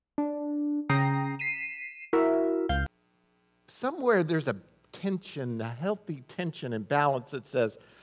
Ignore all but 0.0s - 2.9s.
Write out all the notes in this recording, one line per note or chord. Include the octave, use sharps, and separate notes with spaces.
D4
C#3 G5 A#5 D#6 A#6 C7
B6 C7 D#7 E7
E4 F#4 A#4 E5
C#2 F5 G6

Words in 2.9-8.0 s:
somewhere there's a tension, a healthy tension and balance that says,